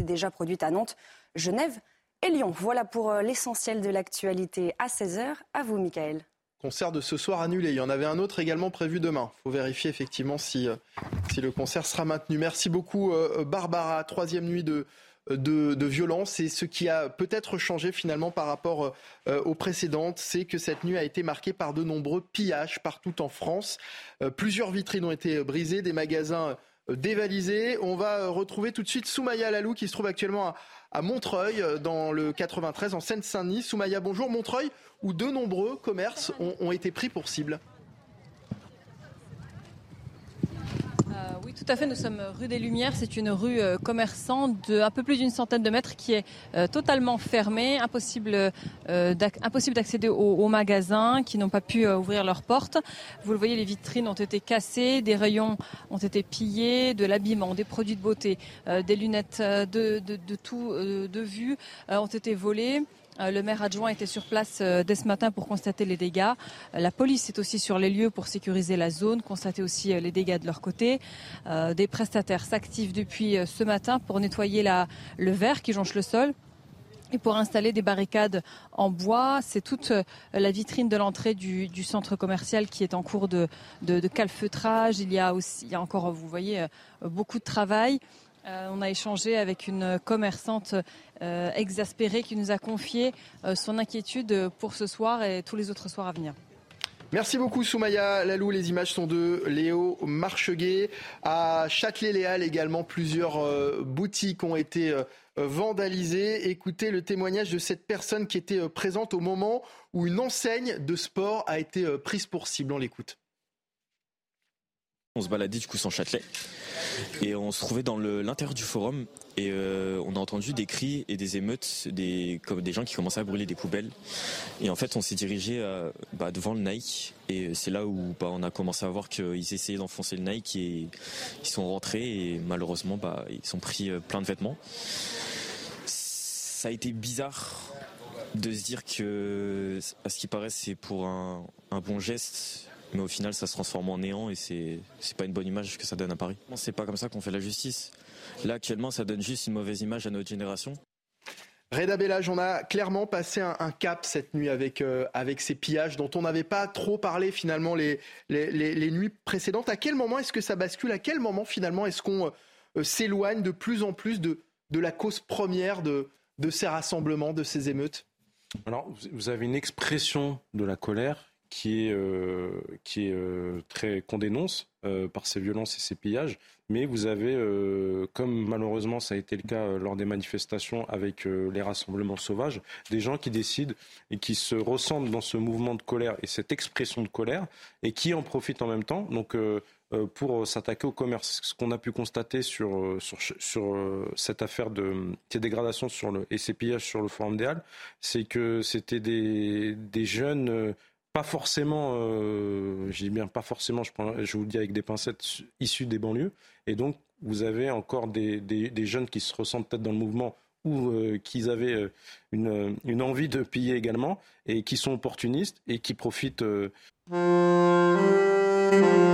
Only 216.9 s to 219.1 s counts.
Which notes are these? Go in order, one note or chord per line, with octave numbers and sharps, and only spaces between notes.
F3
G3
G3
F3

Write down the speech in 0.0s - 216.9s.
déjà produite à Nantes, Genève et Lyon. Voilà pour euh, l'essentiel de l'actualité à 16h. À vous, Michael. Concert de ce soir annulé. Il y en avait un autre également prévu demain. Il faut vérifier effectivement si, euh, si le concert sera maintenu. Merci beaucoup, euh, Barbara. Troisième nuit de, de, violence. Et ce qui a peut-être changé finalement par rapport euh, aux précédentes, c'est que cette nuit a été marquée par de nombreux pillages partout en France. Euh, plusieurs vitrines ont été brisées, des magasins euh, dévalisés. On va retrouver tout de suite Soumaya Lalou qui se trouve actuellement à, Montreuil dans le 93 en Seine-Saint-Denis. Soumaya, bonjour. Montreuil où de nombreux commerces ont été pris pour cible. Euh, oui, tout à fait. Nous sommes rue des Lumières. C'est une rue euh, commerçante de un peu plus d'une centaine de mètres qui est euh, totalement fermée, impossible, impossible d'accéder aux, magasins qui n'ont pas pu ouvrir leurs portes. Vous le voyez, les vitrines ont été cassées, des rayons ont été pillés, de l'habillement, des produits de beauté, des lunettes de, de, de tout de vue ont été volées. Euh, le maire adjoint était sur place euh, dès ce matin pour constater les dégâts. Euh, la police est aussi sur les lieux pour sécuriser la zone, constater aussi les dégâts de leur côté. Des prestataires s'activent depuis ce matin pour nettoyer le verre qui jonche le sol. Et pour installer des barricades en bois, c'est toute la vitrine de l'entrée du, centre commercial qui est en cours de calfeutrage. Il y a aussi, il y a encore, vous voyez, beaucoup de travail. Euh, on a échangé avec une commerçante euh, exaspérée qui nous a confié euh, son inquiétude pour ce soir et tous les autres soirs à venir. Merci beaucoup Soumaya Lalou. Les images sont de Léo Marcheguet. À Châtelet-Léal également, plusieurs boutiques ont été vandalisées. Écoutez le témoignage de cette personne qui était présente au moment où une enseigne de sport a été prise pour cible. On l'écoute. On se baladait du coup sans Châtelet et on se trouvait dans l'intérieur du forum et euh, on a entendu des cris et des émeutes, des, comme des gens qui commençaient à brûler des poubelles. Et en fait, on s'est dirigé euh, bah, devant le Nike et c'est là où bah, on a commencé à voir qu'ils essayaient d'enfoncer le Nike et ils sont rentrés et malheureusement bah, ils ont pris euh, plein de vêtements. Ça a été bizarre de se dire que, à ce qui paraît, c'est pour un bon geste mais au final ça se transforme en néant et c'est c'est pas une bonne image que ça donne à Paris. C'est pas comme ça qu'on fait la justice? Là actuellement ça donne juste une mauvaise image à notre génération. Reda Bellage, on a clairement passé un, cap cette nuit avec, euh, avec ces pillages dont on n'avait pas trop parlé finalement les, les, les, nuits précédentes. À quel moment est-ce que ça bascule? À quel moment finalement est-ce qu'on euh, s'éloigne de plus en plus de, de la cause première de, de ces rassemblements, de ces émeutes? Alors, vous avez une expression de la colère qui est, euh, qui est euh, très qu'on dénonce euh, par ces violences et ces pillages. Mais vous avez, comme malheureusement ça a été le cas lors des manifestations avec les rassemblements sauvages, des gens qui décident et qui se ressentent dans ce mouvement de colère et cette expression de colère et qui en profitent en même temps. Donc pour s'attaquer au commerce. Ce qu'on a pu constater sur, sur, sur cette affaire de ces dégradations sur le, et ces pillages sur le Forum des Halles, c'est que c'était des, des jeunes pas forcément, euh, je dis bien pas forcément, je, je vous le dis avec des pincettes, issus des banlieues. Et donc, vous avez encore des, des, jeunes qui se ressentent peut-être dans le mouvement ou euh, qui avaient euh, une, une, envie de piller également et qui sont opportunistes et qui profitent de,